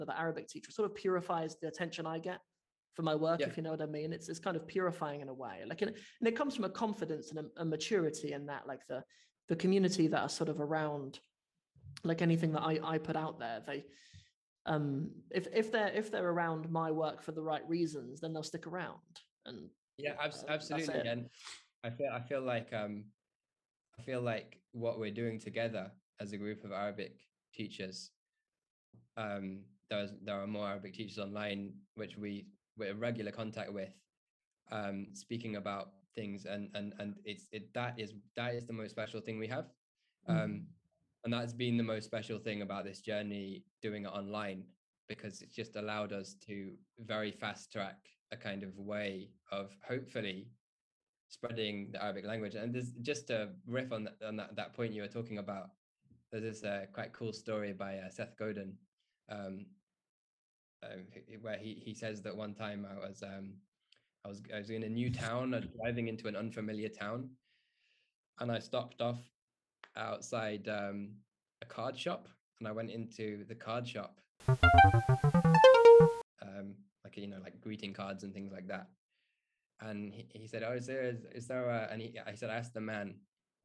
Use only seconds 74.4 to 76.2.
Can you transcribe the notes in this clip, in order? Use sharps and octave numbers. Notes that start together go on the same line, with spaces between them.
C3
F2 F5
F2
G5
G2
A#2
C3
D3
F3
E3
A5
C5
A#4
A#4
E3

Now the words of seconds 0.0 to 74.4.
another Arabic teacher, it sort of purifies the attention I get for my work, Yeah. if you know what I mean. It's it's kind of purifying in a way. Like and, and it comes from a confidence and a, a maturity in that, like the the community that are sort of around like anything that I, I put out there, they um if if they're if they're around my work for the right reasons, then they'll stick around. And Yeah, abs- Uh, absolutely. And I feel I feel like um I feel like what we're doing together as a group of Arabic teachers, um, there's there are more Arabic teachers online which we we're in regular contact with, um, speaking about things and and and it's it that is that is the most special thing we have. Um, and that's been the most special thing about this journey doing it online because it's just allowed us to very fast track a kind of way of hopefully spreading the Arabic language. And there's just to riff on that, on that, that point you were talking about. There's this uh, quite cool story by uh, Seth Godin, um, um, where he he says that one time I was um, I was I was in a new town, uh, driving into an unfamiliar town, and I stopped off outside um, a card shop, and I went into the card shop,